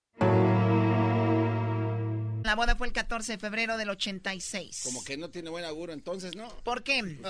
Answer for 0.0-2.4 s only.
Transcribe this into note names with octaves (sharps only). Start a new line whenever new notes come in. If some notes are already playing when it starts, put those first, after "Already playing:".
A2 F#3 A#3 E4